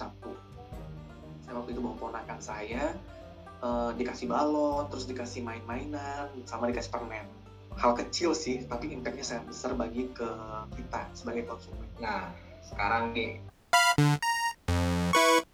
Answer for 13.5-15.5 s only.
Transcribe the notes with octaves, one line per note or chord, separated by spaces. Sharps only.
F5 B5 F6
D3
A#5
F2
E4 B4 C#6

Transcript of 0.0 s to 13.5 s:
Sabtu saya waktu itu bawa ponakan saya eh, dikasih balon terus dikasih main-mainan sama dikasih permen hal kecil sih tapi impactnya sangat besar bagi ke kita sebagai konsumen nah sekarang nih